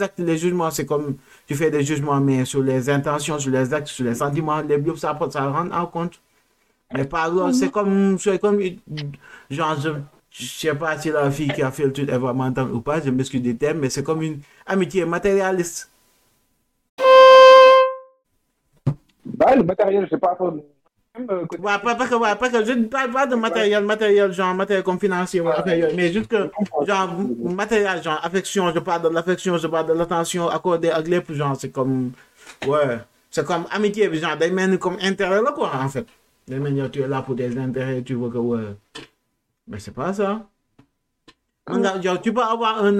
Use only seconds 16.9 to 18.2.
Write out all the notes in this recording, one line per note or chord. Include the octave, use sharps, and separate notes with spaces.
C5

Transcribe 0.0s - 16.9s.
actes les jugements c'est comme tu fais des jugements mais sur les intentions sur les actes sur les sentiments les yëpp ça ça rend en compte. Mais pas loolu c'est comme c'est comme genre je sais pas si la fille qui a fait le truc elle va m'entendre ou pas je m'excuse du terme mais c'est comme une amitié matérialiste